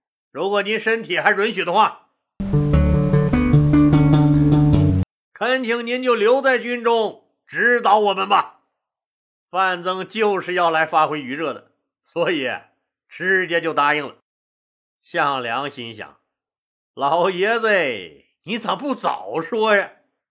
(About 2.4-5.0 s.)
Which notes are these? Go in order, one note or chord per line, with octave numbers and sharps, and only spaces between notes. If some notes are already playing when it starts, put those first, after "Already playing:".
Already playing: G3
D3
D2 F#3
D3
D3
D2 B3
D3
D2 D4
D3 C#4
D3
D2
D3
F#2